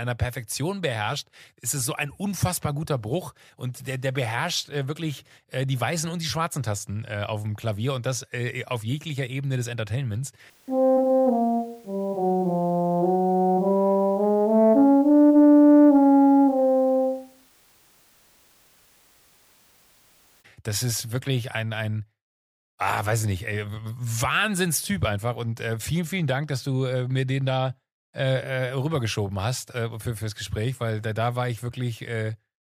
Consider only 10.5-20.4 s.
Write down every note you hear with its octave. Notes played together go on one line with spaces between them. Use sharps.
C4
C4
A#3
G3
F#3
F3
F#3
G3
G#3
A3
C#4
D4
D4
C#4
C4